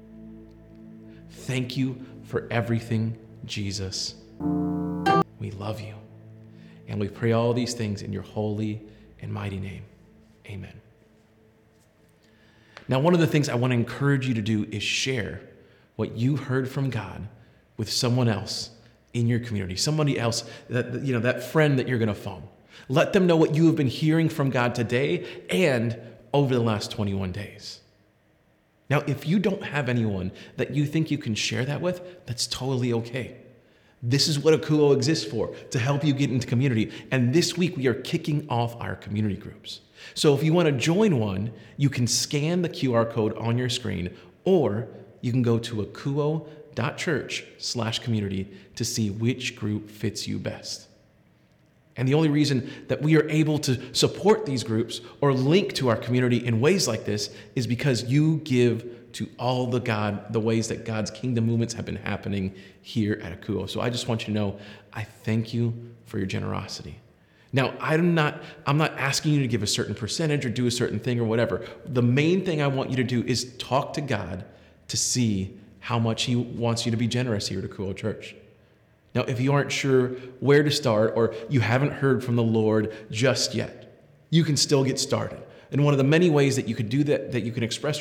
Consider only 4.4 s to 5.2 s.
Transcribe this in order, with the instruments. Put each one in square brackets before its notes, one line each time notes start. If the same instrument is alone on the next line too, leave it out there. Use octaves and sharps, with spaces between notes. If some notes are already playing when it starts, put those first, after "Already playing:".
Already playing: [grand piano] F2 D3 F3
[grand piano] E3 [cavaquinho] G4